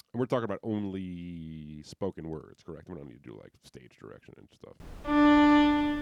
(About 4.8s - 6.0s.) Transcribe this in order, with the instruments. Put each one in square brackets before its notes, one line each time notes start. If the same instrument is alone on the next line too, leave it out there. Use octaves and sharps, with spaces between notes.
[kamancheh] D4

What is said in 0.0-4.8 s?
And we're talking about only spoken words, correct? We don't need to do like stage direction and stuff.